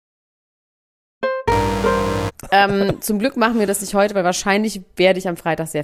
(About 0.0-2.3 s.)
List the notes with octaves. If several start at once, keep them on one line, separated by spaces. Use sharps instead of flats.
C5
A1 G2 A#4
A#4 C5